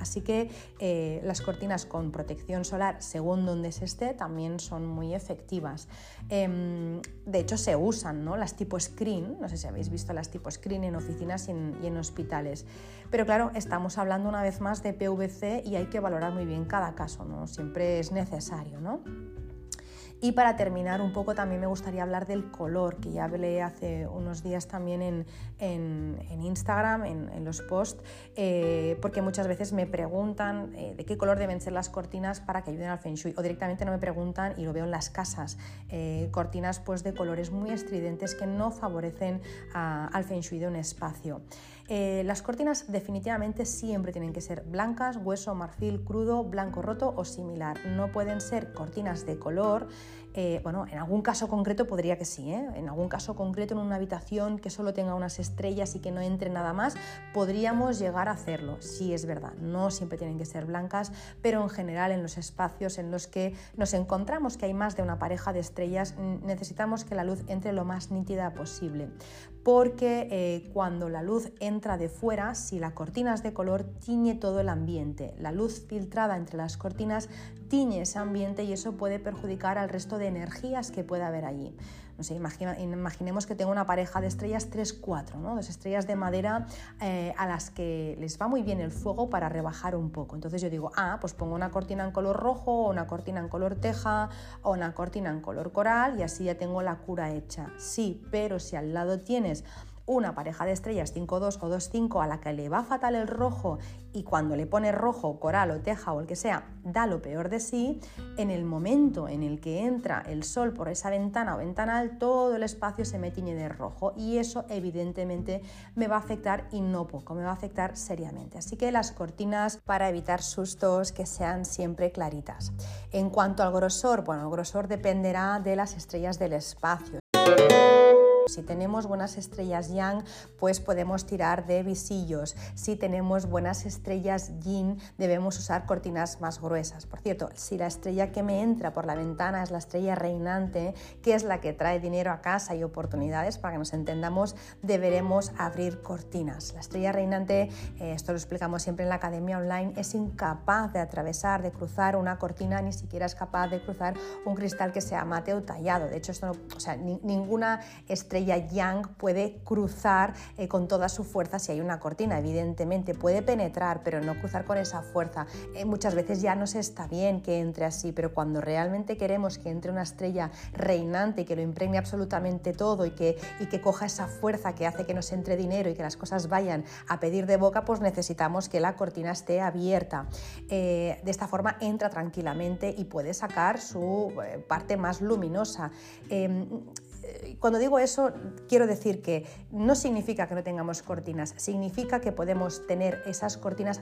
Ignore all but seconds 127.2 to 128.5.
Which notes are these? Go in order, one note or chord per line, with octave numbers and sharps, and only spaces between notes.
F#4
F3
D3
B3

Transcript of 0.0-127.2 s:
Así que las cortinas con protección solar, según donde se esté, también son muy efectivas. Em, de hecho, se usan ¿no? las tipo screen, no sé si habéis visto las tipo screen en oficinas y en hospitales. Pero claro, estamos hablando una vez más de PVC y hay que valorar muy bien cada caso, ¿no? Siempre es necesario, ¿no? Y para terminar un poco también me gustaría hablar del color, que ya hablé hace unos días también en, en, Instagram, en, los posts, eh, porque muchas veces me preguntan eh, de qué color deben ser las cortinas para que ayuden al Feng Shui, o directamente no me preguntan y lo veo en las casas, eh, cortinas pues de colores muy estridentes que no favorecen al Feng Shui de un espacio. Las cortinas definitivamente siempre tienen que ser blancas, hueso, marfil, crudo, blanco roto o similar. No pueden ser cortinas de color eh, bueno, en algún caso concreto podría que sí, ¿eh? en algún caso concreto en una habitación que solo tenga unas estrellas y que no entre nada más, podríamos llegar a hacerlo, sí es verdad, no siempre tienen que ser blancas, pero en general en los espacios en los que nos encontramos que hay más de una pareja de estrellas, necesitamos que la luz entre lo más nítida posible, porque eh, cuando la luz entra de fuera, si la cortina es de color, tiñe todo el ambiente, la luz filtrada entre las cortinas tiñe ese ambiente y eso puede perjudicar al resto de energías que pueda haber allí. No sé, imaginemos que tengo una pareja de estrellas 3-4, ¿no? dos estrellas de madera eh, a las que les va muy bien el fuego para rebajar un poco. Entonces yo digo, ah, pues pongo una cortina en color rojo, una cortina en color teja, o una cortina en color coral y así ya tengo la cura hecha. Sí, pero si al lado tienes una pareja de estrellas 5-2 o 2-5 a la que le va fatal el rojo y cuando le pone rojo, coral o teja o el que sea, da lo peor de sí, en el momento en el que entra el sol por esa ventana o ventanal, todo el espacio se me tiñe de rojo y eso evidentemente me va a afectar y no poco, me va a afectar seriamente. Así que las cortinas para evitar sustos que sean siempre claritas. En cuanto al grosor, bueno, el grosor dependerá de las estrellas del espacio.